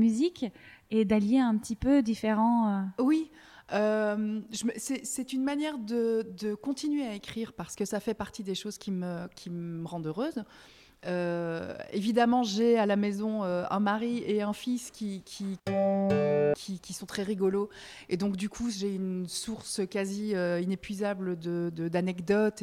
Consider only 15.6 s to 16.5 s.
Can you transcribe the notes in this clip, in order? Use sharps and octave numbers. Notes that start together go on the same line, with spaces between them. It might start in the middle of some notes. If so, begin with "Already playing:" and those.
G3
D3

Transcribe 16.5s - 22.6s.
sont très rigolos. Et donc, du coup, j'ai une source quasi inépuisable d'anecdotes.